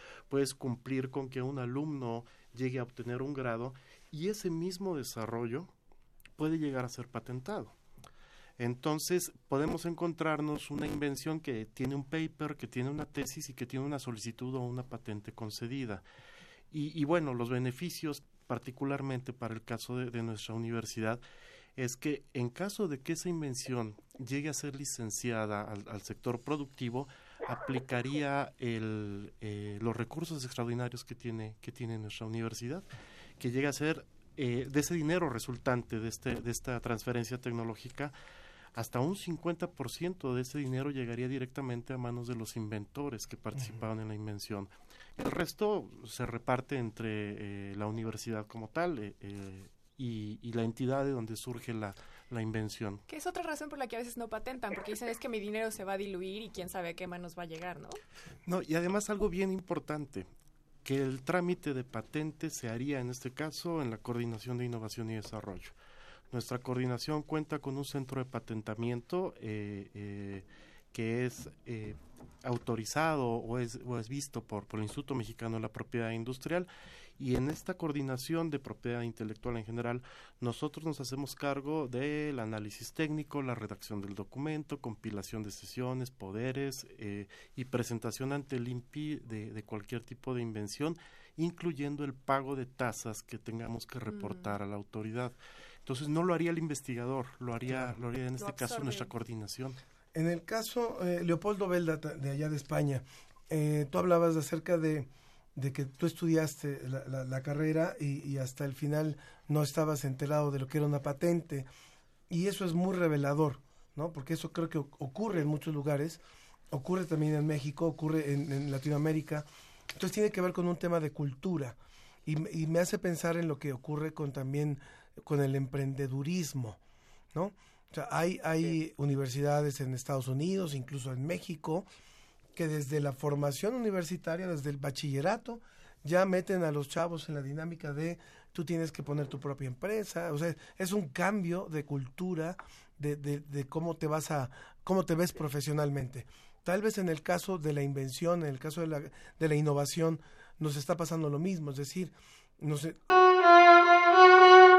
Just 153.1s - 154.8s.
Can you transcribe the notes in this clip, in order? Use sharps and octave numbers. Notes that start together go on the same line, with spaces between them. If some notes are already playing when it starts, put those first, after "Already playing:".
Already playing: F#4
F4
F4
F#4
F#4